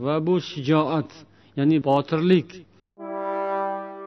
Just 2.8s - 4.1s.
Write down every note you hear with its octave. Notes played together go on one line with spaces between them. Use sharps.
G3 E4
G4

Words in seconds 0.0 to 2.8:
Va bu shijoat ya'ni botirlik